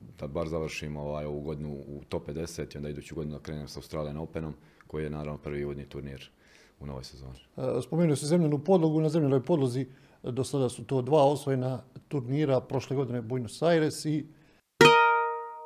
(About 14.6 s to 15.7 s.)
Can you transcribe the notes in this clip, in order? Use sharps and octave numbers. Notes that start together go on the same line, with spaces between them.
A#4 D#5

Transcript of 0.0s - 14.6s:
da bar završimo ovaj, ovu godinu u top 50 i onda iduću godinu da krenem sa Australijan Openom koji je naravno prvi uvodni turnir u novoj sezoni. E, spomenuo se zemljenu podlogu, na zemljenoj podlozi do sada su to dva osvojena turnira, prošle godine Buenos Aires i